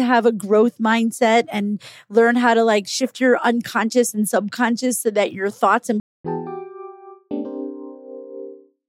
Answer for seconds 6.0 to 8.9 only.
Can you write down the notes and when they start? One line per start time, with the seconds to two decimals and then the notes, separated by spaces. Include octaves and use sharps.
6.24 E3 B3 F#4 G#4 G5 A5
6.46 F#4 G4 G5 D6
7.31 A3 B3 C#4 D4 G4
7.44 C4 D4 G4 A#4 C5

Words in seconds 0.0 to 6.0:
have a growth mindset and learn how to like shift your unconscious and subconscious so that your thoughts and